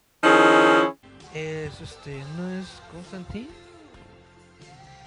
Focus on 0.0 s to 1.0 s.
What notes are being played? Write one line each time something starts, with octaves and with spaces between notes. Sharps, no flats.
D#3 F3 C#4 D#4 E4 G#4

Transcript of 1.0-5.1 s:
es este, ¿no es Constantine?